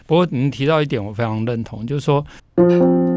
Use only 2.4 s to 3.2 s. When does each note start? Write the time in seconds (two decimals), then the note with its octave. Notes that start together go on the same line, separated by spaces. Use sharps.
2.58 F3
2.80 C4